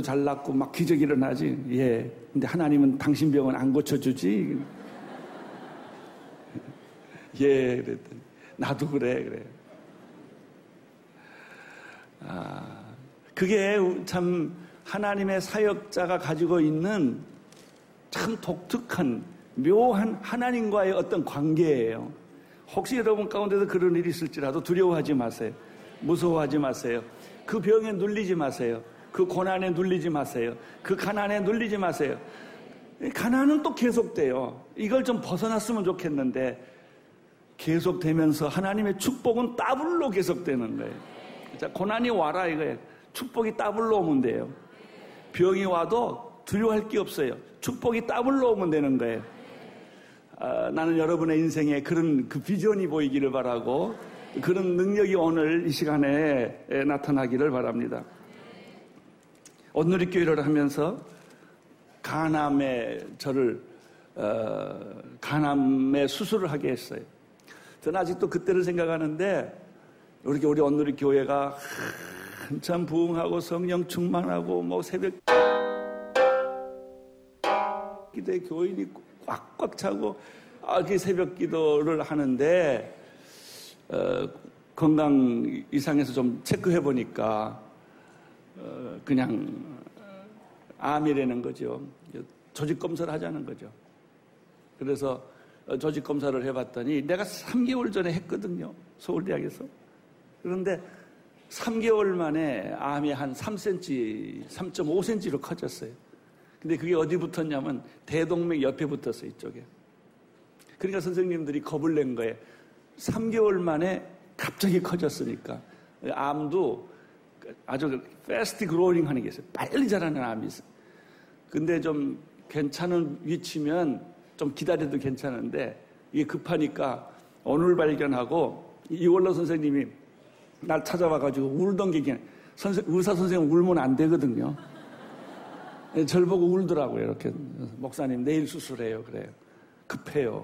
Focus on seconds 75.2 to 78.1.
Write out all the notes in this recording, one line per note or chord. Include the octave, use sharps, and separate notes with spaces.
G3 G#3 B3 D#4
G3 C4
G3 G#3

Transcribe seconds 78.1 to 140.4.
기도에 교인이 꽉꽉 차고 아, 그 새벽 기도를 하는데 어, 건강 이상에서 좀 체크해 보니까 어, 그냥 암이라는 거죠. 조직 검사를 하자는 거죠. 그래서 조직 검사를 해봤더니 내가 3개월 전에 했거든요. 서울대학에서. 그런데 3개월 만에 암이 한 3cm, 3.5cm로 커졌어요. 근데 그게 어디 붙었냐면 대동맥 옆에 붙었어요, 이쪽에. 그러니까 선생님들이 겁을 낸 거예요. 3개월 만에 갑자기 커졌으니까. 암도 아주 패스트 그로링 하는 게 있어요. 빨리 자라는 암이 있어요. 근데 좀 괜찮은 위치면 좀 기다려도 괜찮은데 이게 급하니까 오늘 발견하고 이월로 선생님이 날 찾아와가지고 울던 게 선생, 의사 선생님 울면 안 되거든요. 절 보고 울더라고요. 이렇게 목사님 내일 수술해요. 그래요. 급해요.